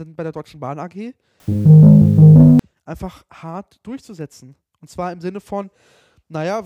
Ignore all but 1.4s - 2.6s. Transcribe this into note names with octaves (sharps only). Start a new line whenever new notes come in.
G#2
D#3
G#3
G#2
D#3
B3